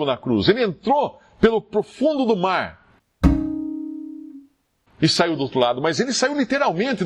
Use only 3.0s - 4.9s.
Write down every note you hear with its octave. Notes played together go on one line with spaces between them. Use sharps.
C#4 D#4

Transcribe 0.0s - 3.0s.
na cruz. Ele entrou pelo profundo do mar